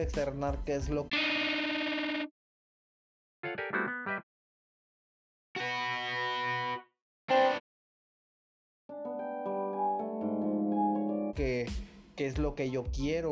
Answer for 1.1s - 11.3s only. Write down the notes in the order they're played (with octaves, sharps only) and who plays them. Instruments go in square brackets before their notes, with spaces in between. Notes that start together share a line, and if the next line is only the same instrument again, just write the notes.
[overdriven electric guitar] D4 D#4
[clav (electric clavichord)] F4 A4 C#5 F5 F#5
G4 A4 A#4 D5 G#5
G3 A3 B3 C4 E4 F#4
B3
G3 G4 B4 D#5 E5
[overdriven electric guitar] F#4 B4
[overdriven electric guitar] B3 D4 [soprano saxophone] C4
[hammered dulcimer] D4
B3
G5
G3
G#5
A3
G#2
F3
G#5
C#5
D5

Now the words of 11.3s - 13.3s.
que, qué es lo que yo quiero